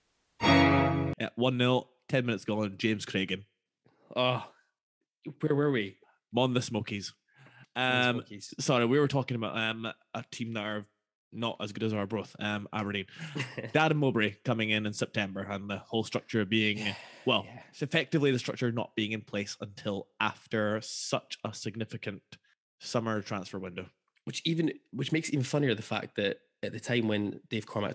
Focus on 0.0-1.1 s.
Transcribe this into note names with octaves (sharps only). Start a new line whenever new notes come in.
F#2 C#3 E3 A#5 C#6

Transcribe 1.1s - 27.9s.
Yeah, one 0 10 minutes gone. James Cragen, Oh, where were we? on the Smokies. Um, Smokies. sorry, we were talking about um a team that are not as good as Arbroath, um, Aberdeen. Darren Mowbray coming in in September, and the whole structure being well, Yeah. it's effectively the structure not being in place until after such a significant summer transfer window. which even which makes even funnier the fact that at the time when Dave Cormack